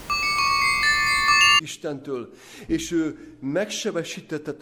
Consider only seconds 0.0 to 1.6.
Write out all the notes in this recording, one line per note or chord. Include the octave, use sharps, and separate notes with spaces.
D6
C#7
C#6
C7
A6
C7
D6
F7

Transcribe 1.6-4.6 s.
Istentől. És ő megsebesítetett